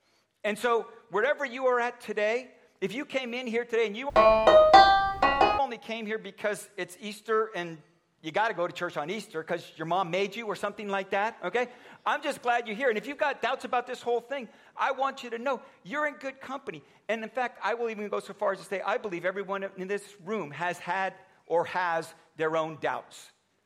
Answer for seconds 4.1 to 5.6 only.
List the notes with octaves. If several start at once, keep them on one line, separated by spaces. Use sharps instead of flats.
A3
D#5
G4
C#4
G#4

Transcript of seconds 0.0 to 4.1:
And so, wherever you are at today, if you came in here today and you